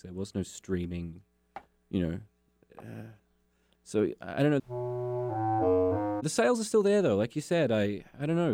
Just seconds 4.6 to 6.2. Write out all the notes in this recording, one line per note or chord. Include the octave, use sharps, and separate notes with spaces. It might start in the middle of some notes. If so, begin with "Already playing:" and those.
B2
A2
F#2
G#2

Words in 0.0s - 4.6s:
There was no streaming. You know, so I I don't know.